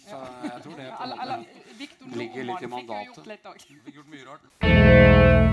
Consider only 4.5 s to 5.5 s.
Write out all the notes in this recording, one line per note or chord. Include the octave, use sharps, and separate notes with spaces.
B1 E2 G#2 F#3 A3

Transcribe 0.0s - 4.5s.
Så jeg tror det på eller, eller, Victor ligger litt i mandatet. Fikk gjort, fikk gjort mye rart.